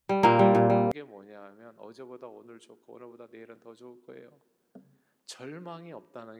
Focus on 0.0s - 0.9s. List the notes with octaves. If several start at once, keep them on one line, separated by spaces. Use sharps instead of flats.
G3
A#2 A#3 C4
G3
A#2
G3